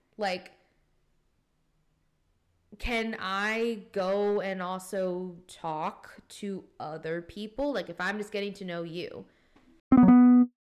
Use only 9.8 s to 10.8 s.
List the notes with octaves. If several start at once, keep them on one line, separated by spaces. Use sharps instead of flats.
C4
B3
F#3
B3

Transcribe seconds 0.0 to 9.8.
Like can I go and also talk to other people? Like if I'm just getting to know you,